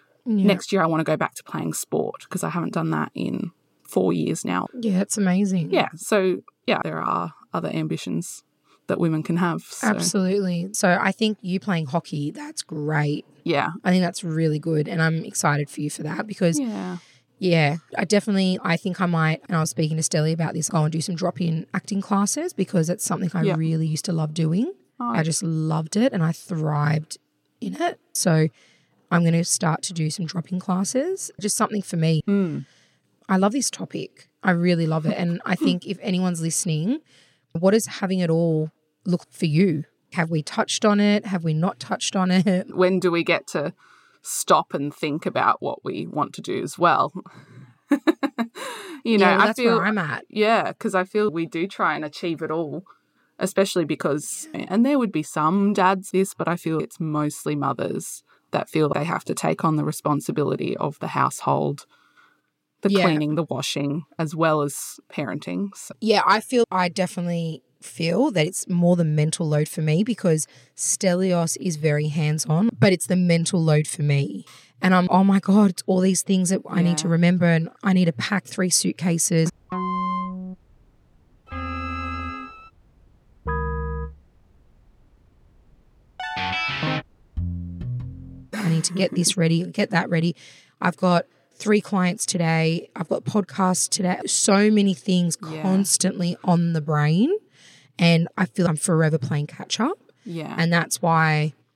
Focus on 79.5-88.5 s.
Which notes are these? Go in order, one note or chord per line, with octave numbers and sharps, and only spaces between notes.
F#3 C6
E2 C4 G#4 E6
C#2 D#3 A#4 B5 D#6 G#6
F#5 A5
F#2
E4
C#3 A3
D#3 C4
F2
B2
F1